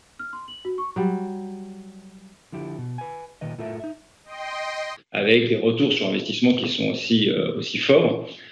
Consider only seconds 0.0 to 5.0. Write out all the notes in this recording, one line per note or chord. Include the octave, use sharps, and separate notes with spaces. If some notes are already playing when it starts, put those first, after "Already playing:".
F6
C6
F#7
F#4
C#6
F#3 G3
D3 F3 E4 G4
B2
B4 G#5
A#2 D#3 B4 D#5
A2 A3 F4 A4 A#4 E5
D#4 E5
D#5 G5 C6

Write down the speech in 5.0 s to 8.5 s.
avec des retours sur investissement qui sont aussi, euh, aussi forts.